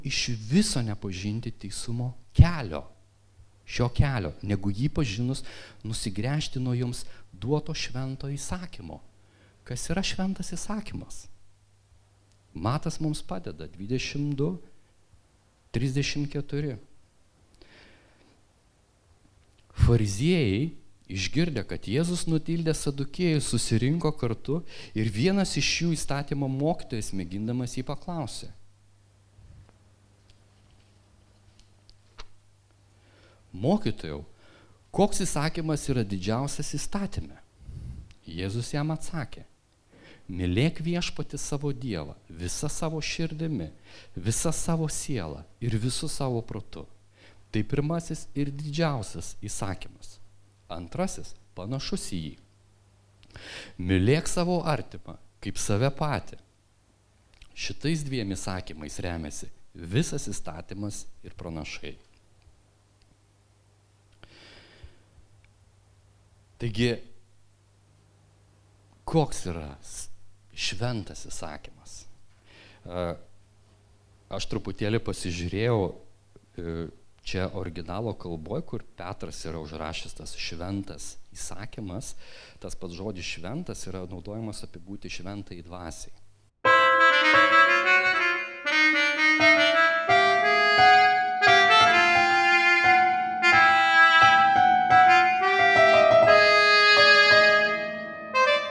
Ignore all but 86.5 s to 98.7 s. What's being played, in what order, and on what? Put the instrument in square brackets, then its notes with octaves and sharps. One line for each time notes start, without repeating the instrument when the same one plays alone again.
[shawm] E4 [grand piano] C5
[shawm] E4
D4
D#4
[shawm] E4 [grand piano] C#5
[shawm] E4
F4
F#4
F#4
E4
F4
D4
D#4
D4
D#4
[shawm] D#4 [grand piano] E5
[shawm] D4
E4
[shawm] G4 [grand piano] F5
[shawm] G#4
[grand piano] F#5
[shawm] G#4
[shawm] G4 [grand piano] F5
[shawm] A4
[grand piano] F5
[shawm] E4
F4
[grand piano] G5
F#5
[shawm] F4
[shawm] E4 [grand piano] G5
[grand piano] G5
F#5
[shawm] E4 [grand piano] F#5
[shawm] F4
G4
[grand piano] F5
E5
D#5
E5
E5
[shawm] G#4 [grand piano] D#5
[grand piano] D5
D#5
[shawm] C5
D5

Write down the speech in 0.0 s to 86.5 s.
iš viso nepažinti teisumo kelio, šio kelio, negu jį pažinus nusigręžti nuo jums duoto švento įsakymo. Kas yra šventas įsakymas? Matas mums padeda 22, 34. Fariziejai Išgirdę, kad Jėzus nutildė sadukėjus, susirinko kartu ir vienas iš jų įstatymo mokytojas mėgindamas jį paklausė. Mokytojau, koks įsakymas yra didžiausias įstatymė? Jėzus jam atsakė. Mylėk viešpati savo Dievą visą savo širdimi, visą savo sielą ir visų savo protu. Tai pirmasis ir didžiausias įsakymas. Antrasis panašus į jį. Mylėk savo artimą kaip save patį. Šitais dviem įsakymais remiasi visas įstatymas ir pranašai. Taigi, koks yra šventas įsakymas? Aš truputėlį pasižiūrėjau e, čia originalo kalboje, kur Petras yra užrašęs tas šventas įsakymas, tas pats žodis šventas yra naudojamas apibūti šventai dvasiai.